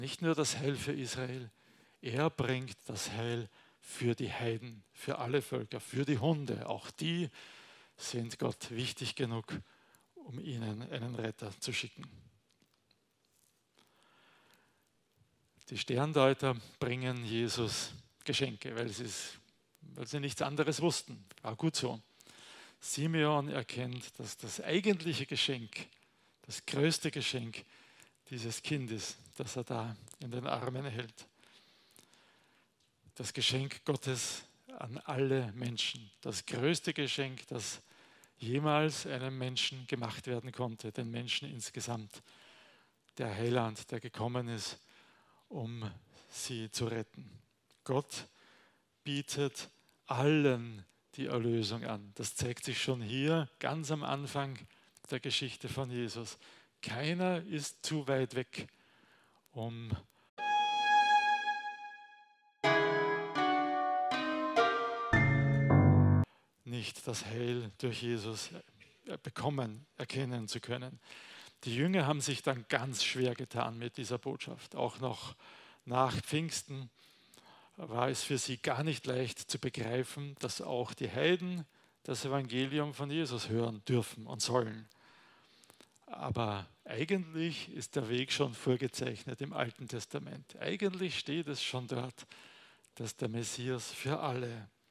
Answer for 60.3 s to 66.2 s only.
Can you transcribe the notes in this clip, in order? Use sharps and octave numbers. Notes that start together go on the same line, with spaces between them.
G#5
D3 E3 G#3 E4 G#4
D4 F#4
C4 D#4
G4 A4 A#4 F5
A2 C#3 A6 C7
G1